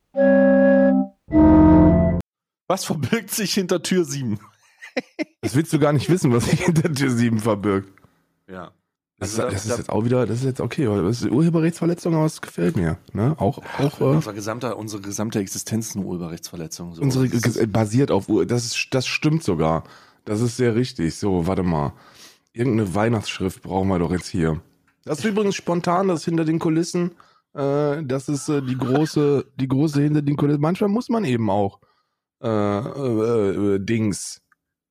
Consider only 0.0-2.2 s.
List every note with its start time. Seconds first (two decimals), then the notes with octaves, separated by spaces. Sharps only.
0.17 G3 C4 C#5
1.33 F1 D2 F3 D#4 E5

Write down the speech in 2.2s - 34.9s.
Was verbirgt sich hinter Tür sieben? Das willst du gar nicht wissen, was sich hinter Tür 7 verbirgt. Ja. Das, Also da- ist, das da- ist jetzt auch wieder, das ist jetzt okay, weil das ist Urheberrechtsverletzung, aber es gefällt mir. Ne? Auch, auch äh, Unser gesamter, unsere gesamte Existenz ist eine Urheberrechtsverletzung. So. unsere Das ist- basiert auf das ist, das stimmt sogar. Das ist sehr richtig. So, warte mal. Irgendeine Weihnachtsschrift brauchen wir doch jetzt hier. Das ist übrigens spontan, das ist hinter den Kulissen. Äh, das ist äh, die große, die große hinter den Kulissen. Manchmal muss man eben auch äh, äh, äh, Dings